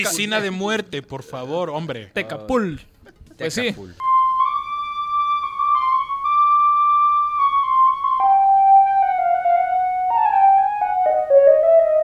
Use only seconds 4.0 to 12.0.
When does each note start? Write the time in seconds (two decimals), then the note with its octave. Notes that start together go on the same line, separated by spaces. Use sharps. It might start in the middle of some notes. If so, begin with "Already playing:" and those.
Already playing: C6
4.40 C#6
4.46 D6
4.62 D6
4.78 D6
4.94 D6
5.18 D6
5.43 C#6
5.59 D6
5.75 C6
5.92 C#6
6.24 D6
7.39 C#6
7.63 C6
7.87 C#6
8.04 C6
8.20 G5
8.86 G5
9.02 F#5
9.18 F5
9.34 F#5
9.45 F5
9.56 F#5
10.10 A#5
10.17 A5
10.25 G#5
10.33 G5
10.58 G#5
10.81 F#5
11.06 D#5
11.30 C#5
11.47 D#5
11.63 E5
11.79 D#5